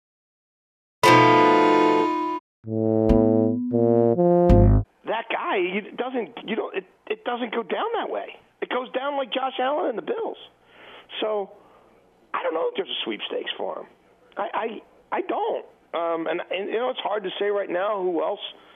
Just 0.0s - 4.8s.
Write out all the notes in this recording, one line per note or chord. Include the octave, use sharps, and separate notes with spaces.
B2 F3 A3 D#4 F4 B5
A2
B3
A#2
F3
G#1